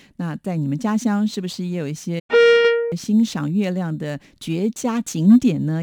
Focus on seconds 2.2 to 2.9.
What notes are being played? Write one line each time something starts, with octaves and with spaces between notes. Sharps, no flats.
A#4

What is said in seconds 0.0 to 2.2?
那在你们家乡是不是也有一些？